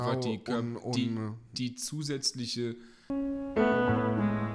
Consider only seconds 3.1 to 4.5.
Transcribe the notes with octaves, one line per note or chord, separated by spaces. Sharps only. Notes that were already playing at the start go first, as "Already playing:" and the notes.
Already playing: C#4
A3 B3
B2
A2
G#3